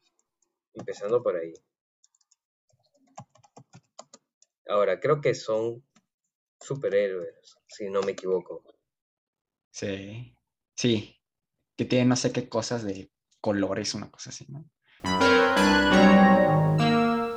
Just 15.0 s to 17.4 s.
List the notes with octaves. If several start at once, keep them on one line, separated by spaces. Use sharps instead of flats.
F#2 B5
C4 A#4 B4 C#5 G6
C2 D4 B4 F#6 G#6
B1 G3 C4 F#4 C#5 A#5
G#1
A#3 E6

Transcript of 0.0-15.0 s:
Empezando por ahí. Ahora, creo que son superhéroes, si no me equivoco. Sí. Sí. Que tiene no sé qué cosas de colores, una cosa así, ¿no?